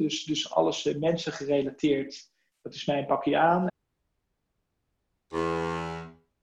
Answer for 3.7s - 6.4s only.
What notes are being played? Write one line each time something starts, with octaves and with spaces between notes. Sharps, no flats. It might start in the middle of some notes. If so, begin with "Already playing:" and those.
E2